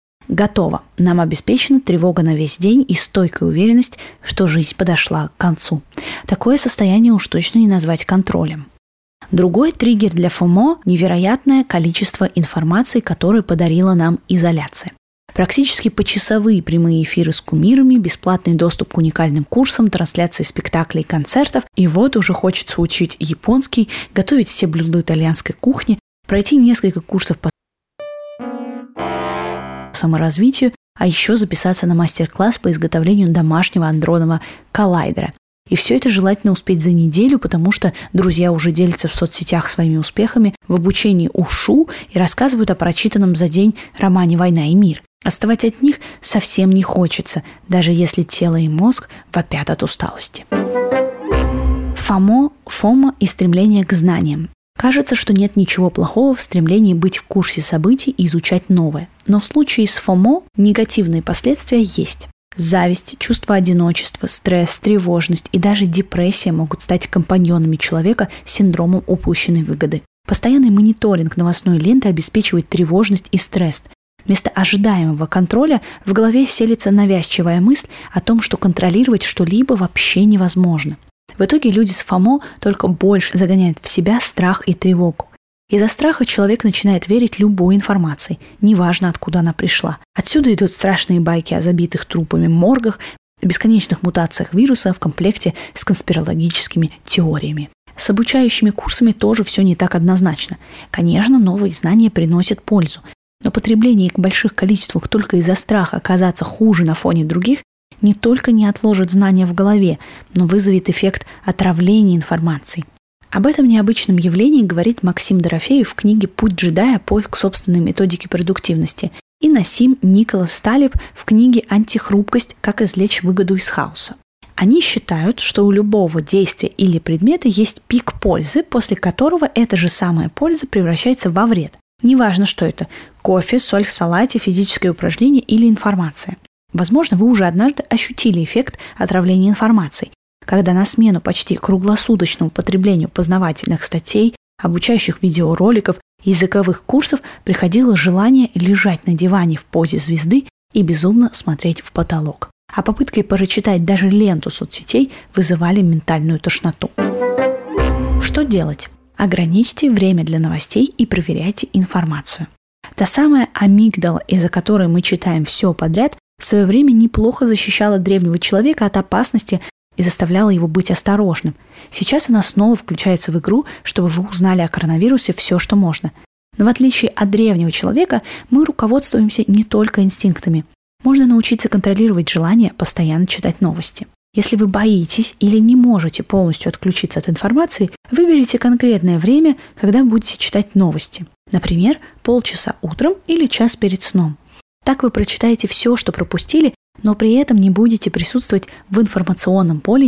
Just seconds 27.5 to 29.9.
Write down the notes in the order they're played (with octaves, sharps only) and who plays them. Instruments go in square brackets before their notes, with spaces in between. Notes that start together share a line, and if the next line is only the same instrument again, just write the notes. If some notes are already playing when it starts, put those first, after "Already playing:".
[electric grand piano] D5
A#3 B3 C#4
[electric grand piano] C2 E4 [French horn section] F2